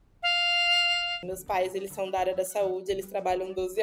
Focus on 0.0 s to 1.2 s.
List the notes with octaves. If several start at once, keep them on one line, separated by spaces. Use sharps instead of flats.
F5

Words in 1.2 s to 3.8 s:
meus pais, eles são da área da saúde, eles trabalham 12